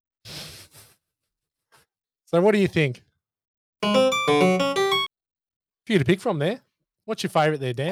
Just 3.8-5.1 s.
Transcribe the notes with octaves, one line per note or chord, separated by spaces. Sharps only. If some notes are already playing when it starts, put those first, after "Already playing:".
G#3
C4
D6
D3
F#3
C#4
G4
C#6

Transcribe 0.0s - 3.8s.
so what do you think? A